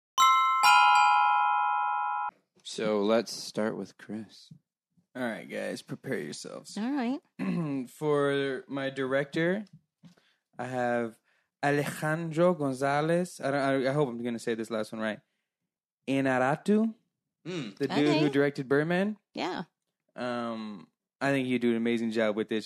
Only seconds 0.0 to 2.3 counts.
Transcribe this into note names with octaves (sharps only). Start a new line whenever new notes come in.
C6 E6 C7
G#5 B5 F6 D#7 G7
G#5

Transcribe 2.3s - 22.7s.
So let's start with Chris. All right, guys, prepare yourselves. All right. For my director, I have Alejandro Gonzalez. I don't. I, I hope I'm going to say this last one right. Iñárritu, Mm. the dude Okay. who directed Birdman. Yeah. Um, I think you do an amazing job with this.